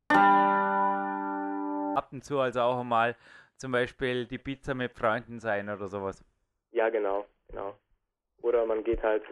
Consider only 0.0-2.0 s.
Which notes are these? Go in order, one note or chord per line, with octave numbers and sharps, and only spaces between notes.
G3 D4